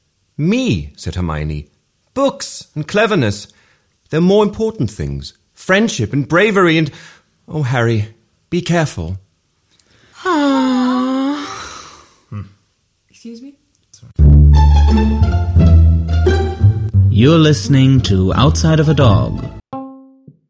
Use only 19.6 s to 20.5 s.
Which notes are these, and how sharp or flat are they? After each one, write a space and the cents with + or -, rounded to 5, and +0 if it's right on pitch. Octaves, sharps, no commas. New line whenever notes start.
C4 +30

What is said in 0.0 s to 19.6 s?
Me, said Hermione. Books and cleverness. They're more important things friendship and bravery and. Oh, Harry, be careful. hmm. Excuse me? You're listening to Outside of a Dog,